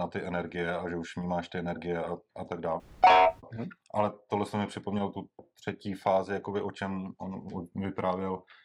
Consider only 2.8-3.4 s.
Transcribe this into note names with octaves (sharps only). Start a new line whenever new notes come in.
E5 F#5 A#5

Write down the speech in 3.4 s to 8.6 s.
Mm-hmm. Ale tohle se mi připomnělo tu třetí fázi, jakoby o čem on vyprávěl,